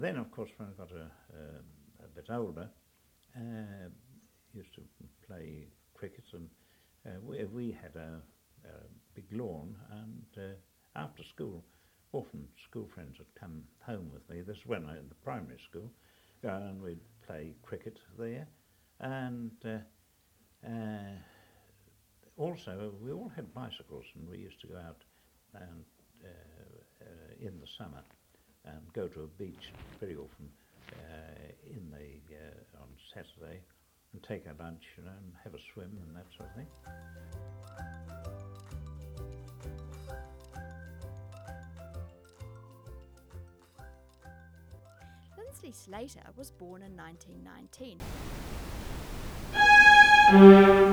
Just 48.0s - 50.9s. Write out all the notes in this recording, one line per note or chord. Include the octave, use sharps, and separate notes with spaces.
G#5
G3